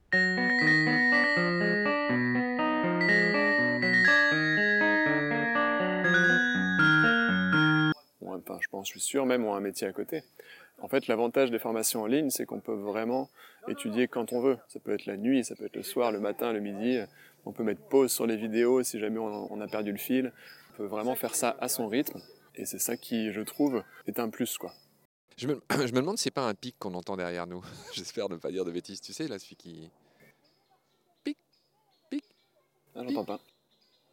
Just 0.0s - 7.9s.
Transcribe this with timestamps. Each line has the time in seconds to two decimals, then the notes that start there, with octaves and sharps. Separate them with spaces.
0.13 F#3 A#6
0.38 B3
0.50 A#6
0.59 D#3 B6
0.67 A#6
0.87 B3
1.12 D4 B6
1.24 A#6
1.37 F3
1.61 G#3
1.86 D4
2.09 B2
2.35 B3
2.59 D#4
2.83 F3
3.01 B6
3.08 G#3 A#6
3.34 D4
3.58 B2
3.82 F#3 B6
3.93 A#6
4.05 D4 G#6
4.16 A#6
4.32 D#3
4.57 G#3
4.81 D#4
5.06 D3
5.31 A#3
5.55 D4
5.80 F#3
6.04 F3 G#6
6.14 F#6
6.24 G#6
6.30 B3
6.55 F#2
6.79 D#3 F6
7.04 A#3
7.29 F#2
7.53 D#3 F6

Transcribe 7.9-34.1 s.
enfin, je pense, je suis sûr même, ont un métier à côté. En fait, l'avantage des formations en ligne, c'est qu'on peut vraiment étudier quand on veut. Ça peut être la nuit, ça peut être le soir, le matin, le midi. On peut mettre pause sur les vidéos si jamais on, a perdu le fil. On peut vraiment faire ça à son rythme. Et c'est ça qui, je trouve, est un plus, quoi. Je me, je me demande si c'est pas un pic qu'on entend derrière nous. J'espère ne pas dire de bêtises. Tu sais, là, celui qui. Ah, j'entends pas.